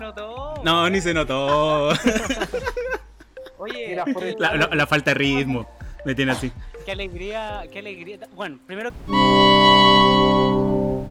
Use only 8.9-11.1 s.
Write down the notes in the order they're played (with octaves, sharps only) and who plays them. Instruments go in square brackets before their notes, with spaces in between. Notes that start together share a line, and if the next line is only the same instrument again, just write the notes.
[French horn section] C3 D4 [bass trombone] G3 [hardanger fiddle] B5 C#6